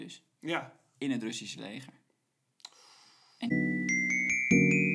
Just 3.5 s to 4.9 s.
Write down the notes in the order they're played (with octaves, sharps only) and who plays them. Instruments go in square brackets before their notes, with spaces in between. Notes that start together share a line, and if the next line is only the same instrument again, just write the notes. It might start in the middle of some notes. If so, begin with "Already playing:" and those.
Already playing: [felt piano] D3 F#3 B3 D#4 [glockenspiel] B6
[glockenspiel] C7
C#7
D7
[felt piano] D3 F#3 A#3 C#4 [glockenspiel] D7
[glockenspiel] D#7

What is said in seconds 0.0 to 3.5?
dus, Ja. in het Russische leger. En